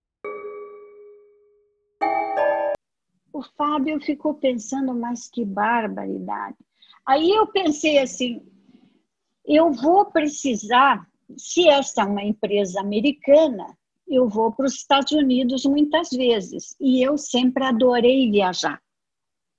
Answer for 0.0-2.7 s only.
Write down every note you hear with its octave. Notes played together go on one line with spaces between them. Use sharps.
G#4
E4 G#4 E5 G5 G#5
D5 D#5 A5 B5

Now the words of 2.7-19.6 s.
o Fábio ficou pensando, mas que barbaridade. Aí eu pensei assim, eu vou precisar, se esta é uma empresa americana, eu vou para os Estados Unidos muitas vezes e eu sempre adorei viajar.